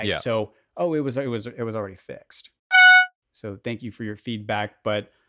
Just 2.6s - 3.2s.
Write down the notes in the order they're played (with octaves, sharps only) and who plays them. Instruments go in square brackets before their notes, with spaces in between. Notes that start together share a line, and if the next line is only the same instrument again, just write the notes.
[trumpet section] F#5